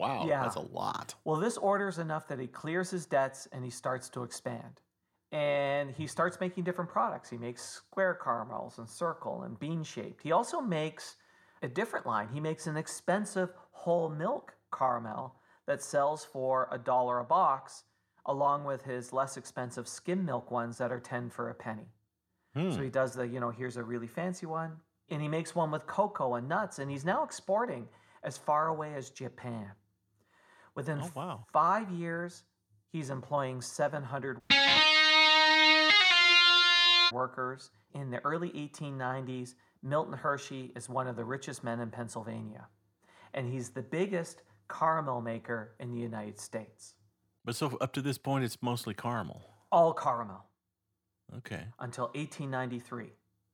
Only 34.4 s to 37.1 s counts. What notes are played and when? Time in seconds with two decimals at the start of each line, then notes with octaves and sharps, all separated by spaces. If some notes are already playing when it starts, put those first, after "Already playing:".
34.51 C#4
34.67 F4
34.74 D#4
35.90 G#4
36.01 F#4
36.11 F4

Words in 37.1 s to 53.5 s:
workers. In the early 1890s, Milton Hershey is one of the richest men in Pennsylvania. And he's the biggest caramel maker in the United States. But so up to this point, it's mostly caramel. All caramel Okay. until 1893.